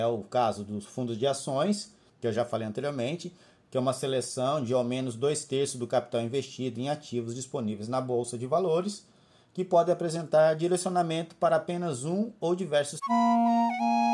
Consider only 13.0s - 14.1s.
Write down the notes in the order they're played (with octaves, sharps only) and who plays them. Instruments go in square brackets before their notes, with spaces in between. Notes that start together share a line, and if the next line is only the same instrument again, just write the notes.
[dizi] C#6
[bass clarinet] A#3 [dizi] B5
[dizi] B5
A#5
F#5
[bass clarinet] A#3 [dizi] G#5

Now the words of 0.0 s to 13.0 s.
é o caso dos fundos de ações, que eu já falei anteriormente, que é uma seleção de ao menos dois terços do capital investido em ativos disponíveis na bolsa de valores, que pode apresentar direcionamento para apenas um ou diversos